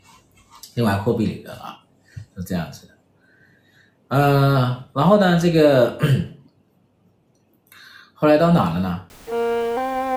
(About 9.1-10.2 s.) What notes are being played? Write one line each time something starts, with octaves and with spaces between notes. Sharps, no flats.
A#3
C4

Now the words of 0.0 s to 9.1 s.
另外货币理论啊。是这样子的，呃，然后呢，这个后来到哪了呢？